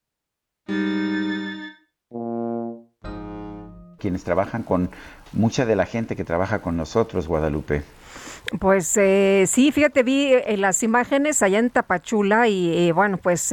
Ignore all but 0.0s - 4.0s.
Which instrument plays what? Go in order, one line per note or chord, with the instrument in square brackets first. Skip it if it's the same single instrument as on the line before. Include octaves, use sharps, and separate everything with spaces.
[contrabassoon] G#2 [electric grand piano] G3 [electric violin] D#4 A6
[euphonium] A#2
[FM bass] F#1 [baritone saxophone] G#2 [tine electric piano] F3 D#5 D#6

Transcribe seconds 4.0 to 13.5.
quienes trabajan con mucha de la gente que trabaja con nosotros, Guadalupe. Pues eh, sí, fíjate, vi eh, las imágenes allá en Tapachula y eh, bueno, pues